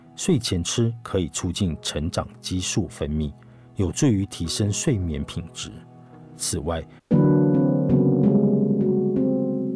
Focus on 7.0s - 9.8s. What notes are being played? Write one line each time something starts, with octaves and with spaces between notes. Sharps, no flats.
D3 E3 F#3 A#3 D4 B4
C4
C#3 F#3 A#3 B3 C#4
G3 G#3
F#4
C4